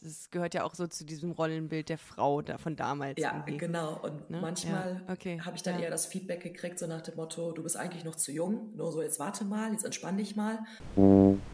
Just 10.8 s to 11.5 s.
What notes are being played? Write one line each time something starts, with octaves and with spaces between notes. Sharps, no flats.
G2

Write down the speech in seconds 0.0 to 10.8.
Das gehört ja auch so zu diesem Rollenbild der Frau da von damals. Ja, irgendwie. genau. Und ne? manchmal ja. okay. habe ich dann ja. eher das Feedback gekriegt, so nach dem Motto, du bist eigentlich noch zu jung, nur so jetzt warte mal, jetzt entspann dich mal.